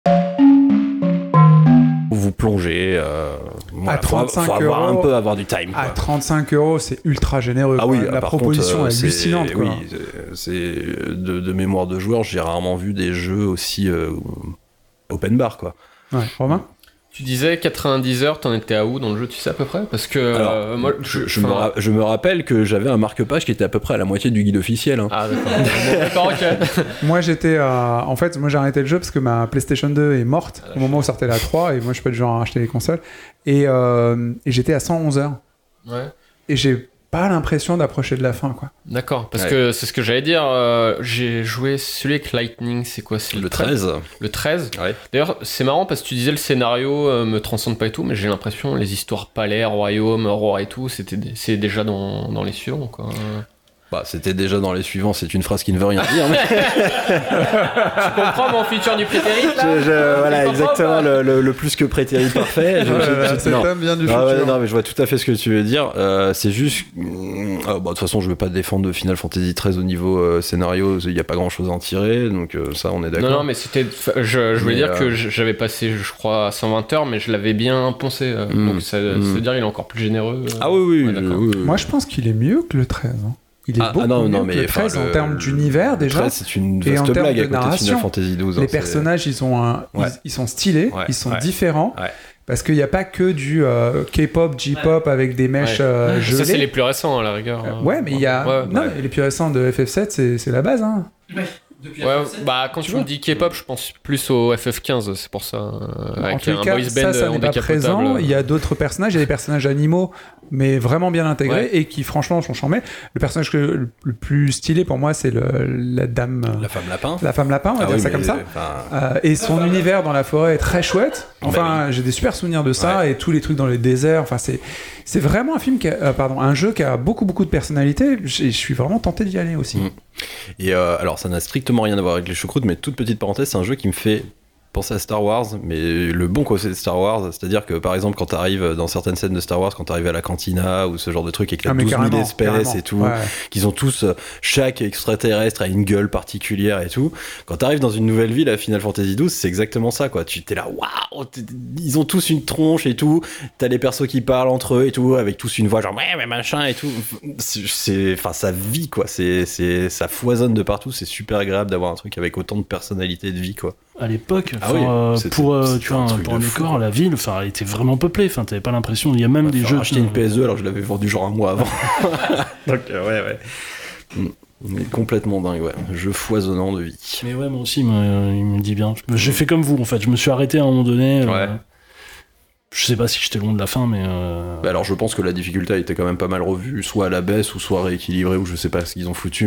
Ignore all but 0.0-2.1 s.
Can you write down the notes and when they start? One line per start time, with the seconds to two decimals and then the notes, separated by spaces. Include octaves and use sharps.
0.06 F3 F5
0.38 C#4
0.70 G#3
1.02 F3
1.34 D#3
1.66 B3